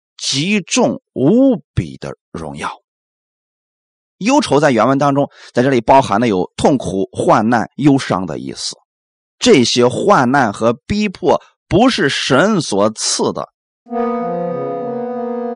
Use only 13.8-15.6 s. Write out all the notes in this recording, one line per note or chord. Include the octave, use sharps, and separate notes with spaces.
A#3 B3
F3
C#3
A#3
A#3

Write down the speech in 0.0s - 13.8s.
极重无比的荣耀。忧愁在原文当中，在这里包含的有痛苦、患难、忧伤的意思。这些患难和逼迫不是神所赐的，